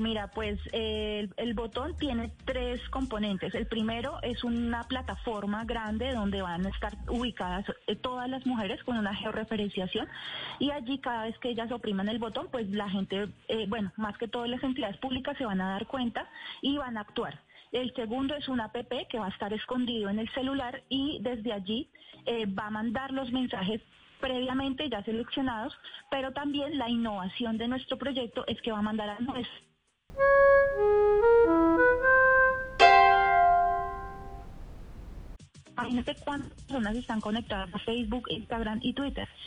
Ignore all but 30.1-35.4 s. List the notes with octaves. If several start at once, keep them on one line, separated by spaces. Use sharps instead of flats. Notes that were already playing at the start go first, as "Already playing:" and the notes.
C#5
G#4
A#4
E4
B4
C5
G4 C5 F5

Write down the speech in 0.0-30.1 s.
Mira, pues el, botón tiene tres componentes. El primero es una plataforma grande donde van a estar ubicadas eh, todas las mujeres con una georreferenciación y allí cada vez que ellas opriman el botón, pues la gente, eh, bueno, más que todas las entidades públicas se van a dar cuenta y van a actuar. El segundo es un app que va a estar escondido en el celular y desde allí eh, va a mandar los mensajes previamente ya seleccionados, pero también la innovación de nuestro proyecto es que va a mandar a nuestro